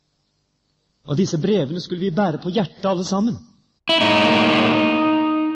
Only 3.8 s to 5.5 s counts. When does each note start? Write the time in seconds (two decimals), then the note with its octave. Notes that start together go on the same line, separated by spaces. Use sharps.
3.89 E4
4.01 A2 D#4
4.24 A#3
4.47 A2